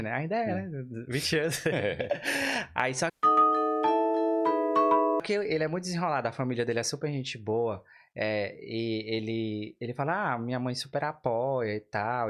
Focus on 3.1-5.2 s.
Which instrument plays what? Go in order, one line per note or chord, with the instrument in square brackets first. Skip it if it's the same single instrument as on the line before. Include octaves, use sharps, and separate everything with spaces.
[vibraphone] D#4 A4 D#5 F#5 [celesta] D#6
[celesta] D#6
[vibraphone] D#4 A4 D#5 F#5
[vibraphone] E4 A4 E5 [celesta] A5
[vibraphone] E4 A4 E5
[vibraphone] D#4 G#4 B4 E5 [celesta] B5
[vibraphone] D#4 G#4 B4 E5 [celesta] C#6
[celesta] B5